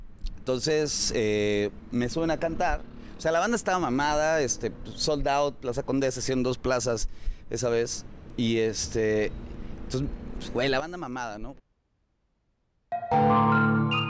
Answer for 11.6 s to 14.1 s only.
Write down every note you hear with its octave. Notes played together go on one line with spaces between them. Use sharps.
F5
A2 D3 B4 G5 A#5
C6 D6
F6
D#6 D#7 F7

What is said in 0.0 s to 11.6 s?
Entonces eh, me suben a cantar. O sea, la banda estaba mamada, este, sold out, Plaza Condesa, hicieron dos plazas esa vez. Y este, entonces, pues, güey, la banda mamada, ¿no?